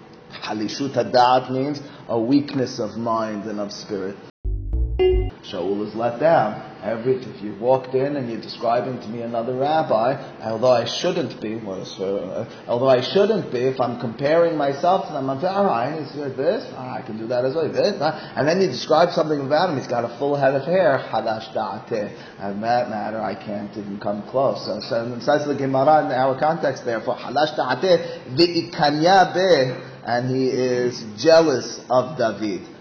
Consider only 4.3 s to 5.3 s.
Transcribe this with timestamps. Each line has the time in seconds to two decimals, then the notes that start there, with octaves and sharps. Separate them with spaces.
4.45 G1
4.73 A#1
4.99 F#4
5.13 G1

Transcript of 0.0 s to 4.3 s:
Halishut Hadat means a weakness of mind and of spirit.